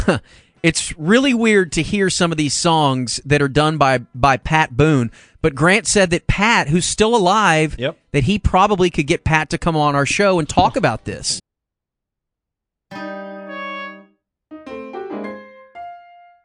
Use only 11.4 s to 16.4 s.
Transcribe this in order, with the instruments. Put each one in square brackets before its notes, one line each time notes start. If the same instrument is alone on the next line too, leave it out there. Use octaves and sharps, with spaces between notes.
[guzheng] G3 D#4
[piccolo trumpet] C#5
[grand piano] D#4
A3 C4
F#4 G4 A4 G5
G#3 A#3 C4 D4 E4 G#4
C5 G#6 C7
F5